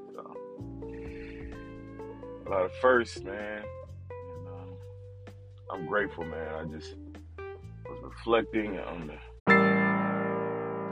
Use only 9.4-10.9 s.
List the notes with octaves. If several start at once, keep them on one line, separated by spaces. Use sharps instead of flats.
A1 G3 A#4 E6 A6 C7